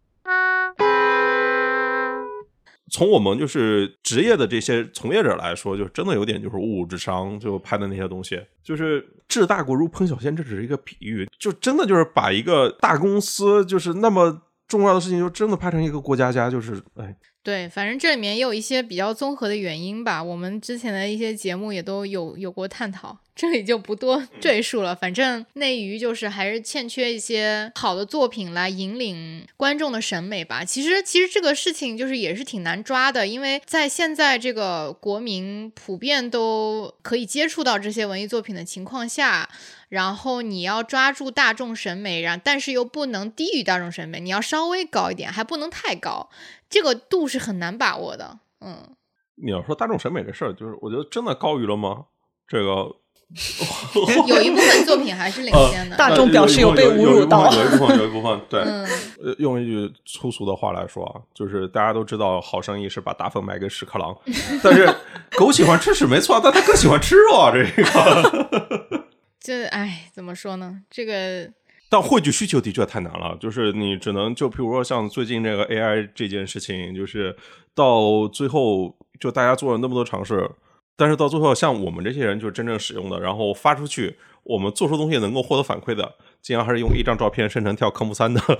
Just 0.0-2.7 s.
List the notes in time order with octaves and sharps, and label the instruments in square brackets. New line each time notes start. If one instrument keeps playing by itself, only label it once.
[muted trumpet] F#4
[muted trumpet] C4 [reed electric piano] G#4 [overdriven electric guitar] B4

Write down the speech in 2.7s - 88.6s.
从我们就是职业的这些从业者来说，就真的有点就是误智商，就拍的那些东西，就是治大国如烹小鲜，这只是一个比喻，就真的就是把一个大公司就是那么重要的事情，就真的拍成一个过家家，就是哎。对，反正这里面也有一些比较综合的原因吧。我们之前的一些节目也都有有过探讨，这里就不多赘述了。反正内娱就是还是欠缺一些好的作品来引领观众的审美吧。其实，其实这个事情就是也是挺难抓的，因为在现在这个国民普遍都可以接触到这些文艺作品的情况下。然后你要抓住大众审美，然但是又不能低于大众审美，你要稍微高一点，还不能太高，这个度是很难把握的。嗯，你要说大众审美这事儿，就是我觉得真的高于了吗？这个有一部分作品还是领先的。大众表示有被侮辱到，有一部分，有一部分，对。用一句粗俗的话来说啊，就是大家都知道好生意是把大粪卖给屎壳郎，但是狗喜欢吃屎没错，但它更喜欢吃肉啊，这个。这哎，怎么说呢？这个，但汇聚需求的确太难了。就是你只能就，比如说像最近这个 AI 这件事情，就是 到最后，就大家做了那么多尝试，但是到最后，像我们这些人就是真正使用的，然后发出去，我们做出东西能够获得反馈的，竟然还是用一张照片生成跳科目三的